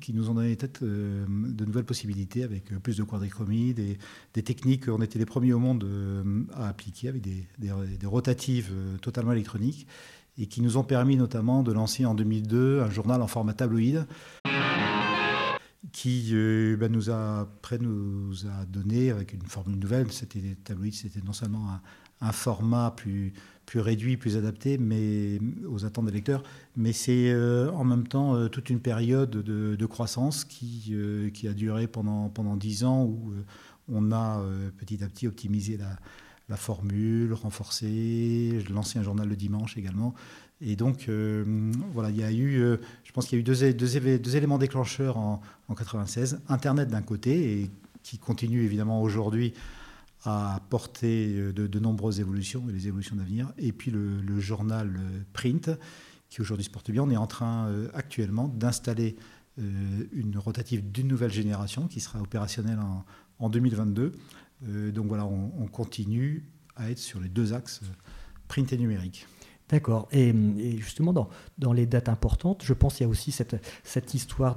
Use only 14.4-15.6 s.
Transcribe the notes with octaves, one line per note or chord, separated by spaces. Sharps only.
C#3
F3 D4
G#2
C5
F4 G#4
C5 C#5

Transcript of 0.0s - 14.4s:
qui nous ont donné peut-être euh, de nouvelles possibilités avec plus de quadrichromie, des, techniques. On était les premiers au monde à appliquer avec des, des, rotatives totalement électroniques et qui nous ont permis notamment de lancer en 2002 un journal en format tabloïd